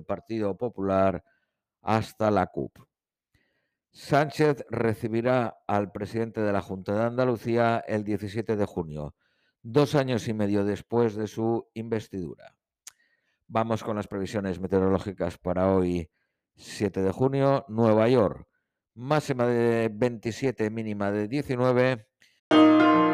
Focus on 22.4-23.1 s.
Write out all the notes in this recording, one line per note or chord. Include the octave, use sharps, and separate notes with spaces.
A#2 D#4
F4
F3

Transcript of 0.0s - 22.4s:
el Partido Popular hasta la CUP. Sánchez recibirá al presidente de la Junta de Andalucía el 17 de junio, dos años y medio después de su investidura. Vamos con las previsiones meteorológicas para hoy, 7 de junio. Nueva York, máxima de 27, mínima de 19.